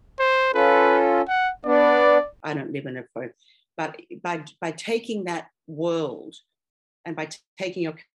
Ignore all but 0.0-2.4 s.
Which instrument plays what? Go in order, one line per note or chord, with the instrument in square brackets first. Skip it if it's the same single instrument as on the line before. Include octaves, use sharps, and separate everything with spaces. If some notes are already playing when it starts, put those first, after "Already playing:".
[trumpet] C5
[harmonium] C#4 F4 A4 [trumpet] B4
[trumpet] F#5
[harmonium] B3 D4 [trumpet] D5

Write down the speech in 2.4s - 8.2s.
i don't live in a phone. but by by taking that world and by t- taking your